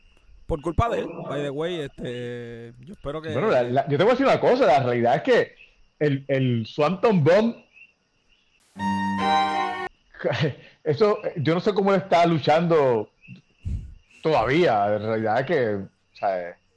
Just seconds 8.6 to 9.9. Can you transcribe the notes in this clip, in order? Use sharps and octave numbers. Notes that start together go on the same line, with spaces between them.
G2 A#5
D#4 G4 A#4 G5 C6
F#4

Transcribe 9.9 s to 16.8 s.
eso, yo no sé cómo él está luchando Todavía, en realidad es que,